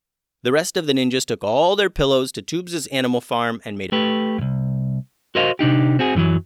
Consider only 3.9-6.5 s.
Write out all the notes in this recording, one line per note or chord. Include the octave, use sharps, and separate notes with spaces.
A3 G4 B4
C2 F2
F#4 A#4 C5 D#5 F5
C3 D4 D#4 G4
C4 F#4 G#4
F#2 D3 E3 F#3